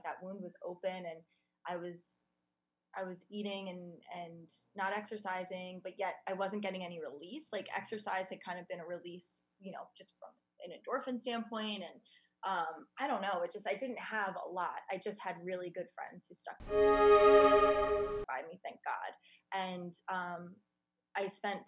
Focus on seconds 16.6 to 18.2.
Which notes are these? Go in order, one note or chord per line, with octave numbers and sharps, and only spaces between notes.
C#4 G#4 D#5